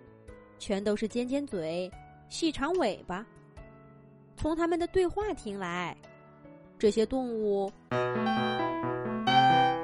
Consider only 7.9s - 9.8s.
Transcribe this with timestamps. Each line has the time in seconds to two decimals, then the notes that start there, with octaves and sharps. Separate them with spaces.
7.91 B2 D#5
8.15 A3
8.26 G5
8.37 B2
8.59 E4
8.83 B2
9.05 A3
9.27 C3 G5
9.50 E3